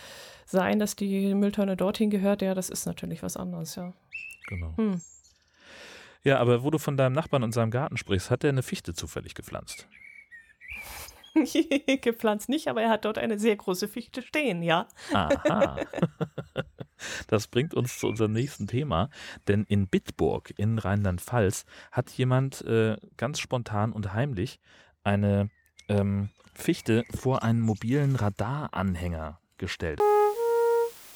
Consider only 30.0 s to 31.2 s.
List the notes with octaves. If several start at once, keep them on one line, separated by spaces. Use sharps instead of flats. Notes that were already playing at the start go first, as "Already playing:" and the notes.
Already playing: G#4
A#4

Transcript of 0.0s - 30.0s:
sein, dass die Mülltonne dorthin gehört, ja, das ist natürlich was anderes, ja. Genau. Hm. Ja, aber wo du von deinem Nachbarn und seinem Garten sprichst, hat er eine Fichte zufällig gepflanzt? gepflanzt nicht, aber er hat dort eine sehr große Fichte stehen, ja. Aha. Das bringt uns zu unserem nächsten Thema, denn in Bitburg in Rheinland-Pfalz hat jemand äh, ganz spontan und heimlich eine ähm, Fichte vor einen mobilen Radaranhänger gestellt.